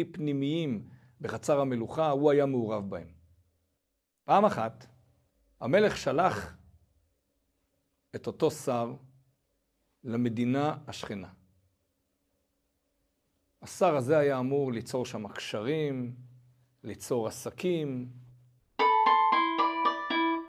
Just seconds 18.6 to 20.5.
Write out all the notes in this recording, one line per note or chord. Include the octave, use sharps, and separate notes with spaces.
A4 B5
A4 C6
E4 C6
D5 B5
D5
E4